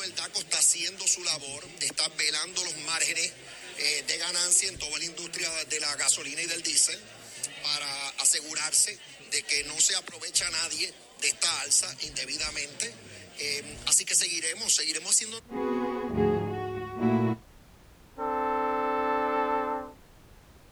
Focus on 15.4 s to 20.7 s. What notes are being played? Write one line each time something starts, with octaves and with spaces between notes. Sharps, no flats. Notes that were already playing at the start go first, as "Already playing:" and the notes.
B3 C4 F#4 G#4
D2 G#2 F3 F#4 G#4
F#4
A#2 A3 A#3 E4 F#4
C4 D4 A4